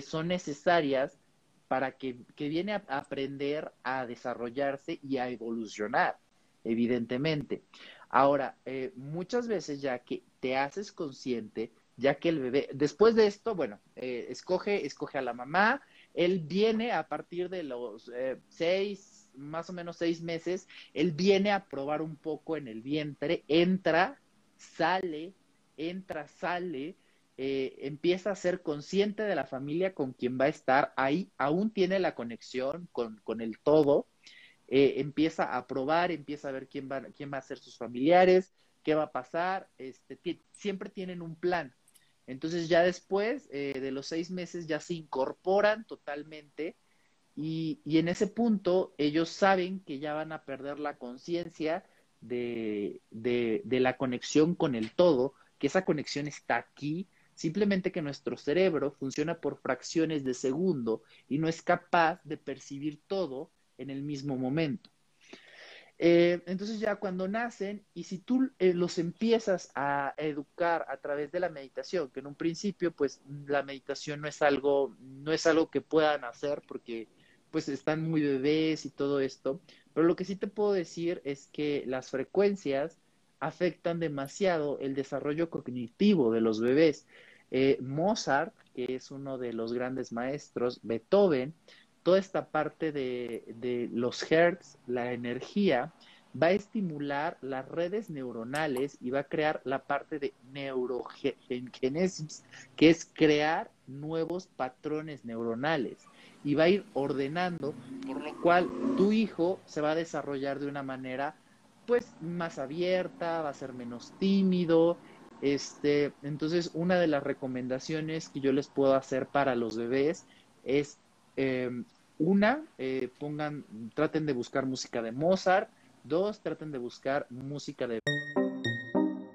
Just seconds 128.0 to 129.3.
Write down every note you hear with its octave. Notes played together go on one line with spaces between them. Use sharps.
D3 A#6
G3 C4
A#2 A#6
G3 C4 D#4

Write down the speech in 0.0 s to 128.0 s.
son necesarias para que, viene a aprender a desarrollarse y a evolucionar, evidentemente. Ahora, eh, muchas veces ya que te haces consciente, ya que el bebé, después de esto, bueno, eh, escoge, escoge a la mamá, él viene a partir de los seis, más o menos seis meses, él viene a probar un poco en el vientre, entra, sale, entra, sale, eh, empieza a ser consciente de la familia con quien va a estar, ahí aún tiene la conexión con, con el todo, eh, empieza a probar, empieza a ver quién va, quién va a ser sus familiares, qué va a pasar, este, siempre tienen un plan. Entonces ya después eh, de los seis meses ya se incorporan totalmente y, y, en ese punto ellos saben que ya van a perder la conciencia de, de, de la conexión con el todo, que esa conexión está aquí, Simplemente que nuestro cerebro funciona por fracciones de segundo y no es capaz de percibir todo en el mismo momento. Eh, entonces ya cuando nacen y si tú eh, los empiezas a educar a través de la meditación, que en un principio pues la meditación no es algo, no es algo que puedan hacer porque pues están muy bebés y todo esto, pero lo que sí te puedo decir es que las frecuencias afectan demasiado el desarrollo cognitivo de los bebés. Eh, Mozart, que es uno de los grandes maestros, Beethoven, toda esta parte de, los hertz, la energía, va a estimular las redes neuronales y va a crear la parte de neurogenesis, que es crear nuevos patrones neuronales y va a ir ordenando, por lo cual tu hijo se va a desarrollar de una manera pues más abierta, va a ser menos tímido, este, entonces, una de las recomendaciones que yo les puedo hacer para los bebés es, em, una, eh, pongan, traten de buscar música de Mozart, Dos, traten de buscar música de